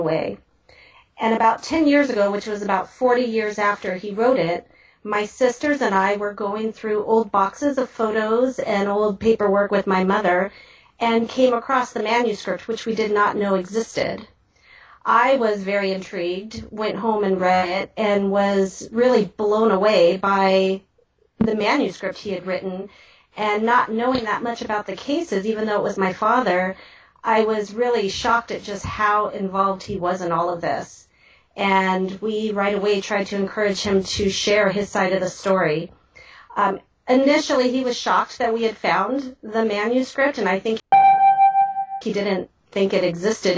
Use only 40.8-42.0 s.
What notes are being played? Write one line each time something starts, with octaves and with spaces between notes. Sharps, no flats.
G5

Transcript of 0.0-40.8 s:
away. And about 10 years ago, which was about 40 years after he wrote it, my sisters and I were going through old boxes of photos and old paperwork with my mother and came across the manuscript, which we did not know existed. I was very intrigued, went home and read it, and was really blown away by the manuscript he had written. And not knowing that much about the cases, even though it was my father, I was really shocked at just how involved he was in all of this. And we right away tried to encourage him to share his side of the story. Um, initially, he was shocked that we had found the manuscript, and I think